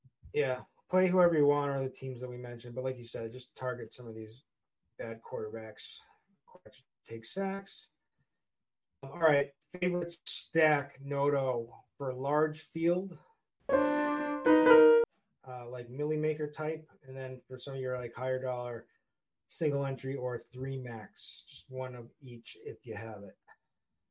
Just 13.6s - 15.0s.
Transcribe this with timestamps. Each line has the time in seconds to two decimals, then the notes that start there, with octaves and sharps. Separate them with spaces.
13.69 C#5
13.73 D4 C5
14.46 D#4 B4
14.66 B4
14.70 A#4